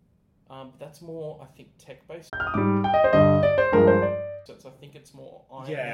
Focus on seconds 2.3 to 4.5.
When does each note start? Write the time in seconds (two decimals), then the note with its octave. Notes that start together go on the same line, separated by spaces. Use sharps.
2.33 G6
2.40 F6
2.47 D#6
2.54 G#2 G3 D6
2.84 G5
2.94 D#5
3.04 C5
3.13 G2 D3 G3 D#5
3.43 D5
3.58 C5
3.72 G2 F3 G#3 A#4
3.87 C5
4.02 D5